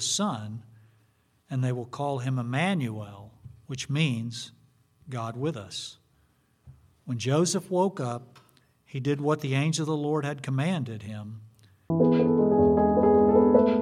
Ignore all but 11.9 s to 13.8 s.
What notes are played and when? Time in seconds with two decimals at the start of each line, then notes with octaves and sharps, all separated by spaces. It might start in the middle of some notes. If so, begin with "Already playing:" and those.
Already playing: E3
12.00 B3 G#4
12.19 B3
12.25 A4
12.39 G#3
12.51 G#4
12.58 E2
12.77 G#3 G#4
12.97 B3
13.03 G#4
13.16 G#3
13.29 A4
13.35 B3
13.54 A3 B4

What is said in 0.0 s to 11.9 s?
son, and they will call him Emmanuel, which means God with us. When Joseph woke up, he did what the angel of the Lord had commanded him